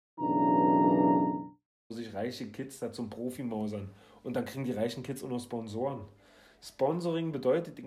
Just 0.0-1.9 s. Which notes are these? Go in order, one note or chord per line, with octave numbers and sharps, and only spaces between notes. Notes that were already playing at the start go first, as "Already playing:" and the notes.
B1 F#2 C#3 E3 D4 A#5